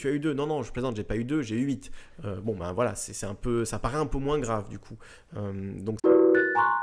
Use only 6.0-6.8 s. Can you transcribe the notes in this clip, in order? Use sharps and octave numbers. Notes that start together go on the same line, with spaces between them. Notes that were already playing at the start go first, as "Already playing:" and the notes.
E4 F#4 G4 A#4 B4 D5
F#6 A6
G#5 A#5 C6 C#6 F#6